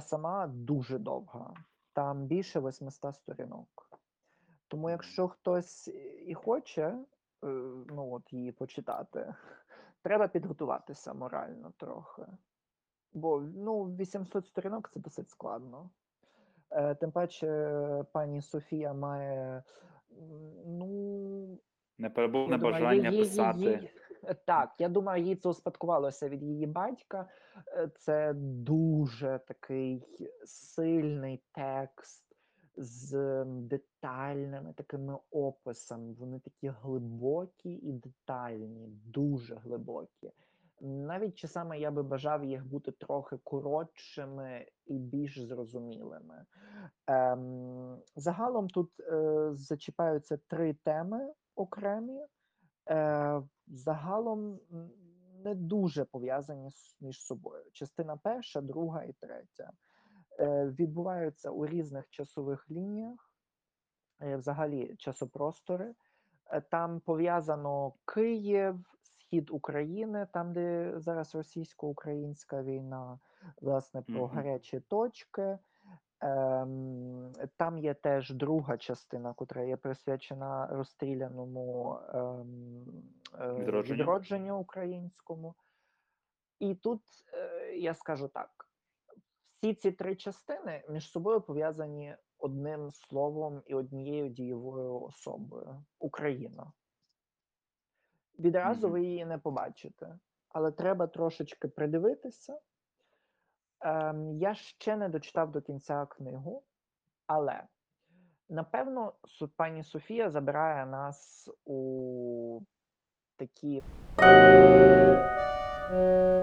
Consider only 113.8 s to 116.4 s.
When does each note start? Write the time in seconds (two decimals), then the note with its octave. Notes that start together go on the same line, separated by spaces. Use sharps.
114.18 D#2 C3 F#3 D#5 F#5
115.36 D5
115.88 F#3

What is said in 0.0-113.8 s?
сама дуже довга, там більше 800 сторінок. Тому, якщо хтось і хоче ну, от її почитати, треба підготуватися морально трохи. Бо ну, 800 сторінок це досить складно. Е, Тим паче, е, пані Софія має ну, думаю, бажання її- писати. її- Так, я думаю, їй це успадкувалося від її батька. Е, Це дуже такий сильний текст з детальними такими описами. Вони такі глибокі і детальні, дуже глибокі. Навіть часами я би бажав їх бути трохи коротшими і більш зрозумілими. Ем, загалом тут е, зачіпаються три теми окремі. Е, загалом не дуже пов'язані між собою. Частина перша, друга і третя відбуваються у різних часових лініях, е, взагалі часопростори. Е, Там пов'язано Київ, схід України, там, де зараз російсько-українська війна, власне, про Мгм. гарячі точки. Ем, там є теж друга частина, котра є присвячена розстріляному ем, е, Відродженню. відродженню українському. І тут е, я скажу так: всі ці три частини між собою пов'язані одним словом і однією дієвою особою Україна. Відразу Мгм. ви її не побачите, але треба трошечки придивитися. Ем, я ще не дочитав до кінця книгу, але напевно пані Софія забирає нас у такі